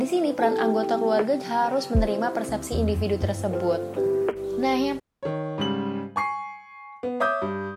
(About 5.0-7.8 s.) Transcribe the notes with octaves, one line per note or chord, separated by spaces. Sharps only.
D#3 C#5
G#2 C#3 G3 F#7
G#5 C#6 C7
B3
C#5 E5 D6 D#6 G6
G2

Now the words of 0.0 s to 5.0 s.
sini peran anggota keluarga harus menerima persepsi individu tersebut. Nah, yang